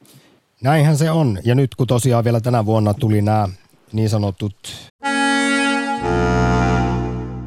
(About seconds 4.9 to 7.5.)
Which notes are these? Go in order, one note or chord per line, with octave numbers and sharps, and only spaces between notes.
A#3 C#4
B1 F2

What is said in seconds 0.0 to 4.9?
Näinhän se on. Ja nyt kun tosiaan vielä tänä vuonna tuli nämä niin sanotut